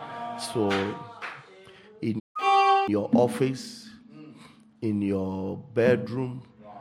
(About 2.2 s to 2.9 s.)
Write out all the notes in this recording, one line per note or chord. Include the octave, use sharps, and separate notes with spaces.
D#6
G4 C#6